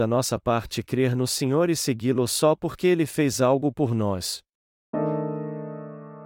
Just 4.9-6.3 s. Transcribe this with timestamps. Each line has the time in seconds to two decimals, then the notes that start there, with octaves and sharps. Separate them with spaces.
4.93 D#3 A3 D4 A4 D#5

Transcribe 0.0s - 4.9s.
da nossa parte crer no Senhor e segui-lo só porque ele fez algo por nós.